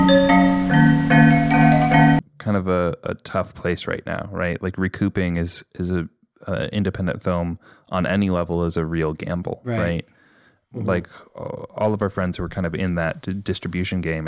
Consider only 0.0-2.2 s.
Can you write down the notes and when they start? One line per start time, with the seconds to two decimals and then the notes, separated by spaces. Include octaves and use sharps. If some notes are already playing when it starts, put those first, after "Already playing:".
Already playing: F#3 C#4
0.09 C#5
0.29 F#3 C#4 F5
0.70 D#3 A#3 C#4
1.10 D#3 A#3 C#4 F5
1.31 F5
1.51 D#3 A#3 C#4 F#5
1.61 F5
1.72 D#5
1.82 F#5
1.92 D#3 A#3 C#4 F5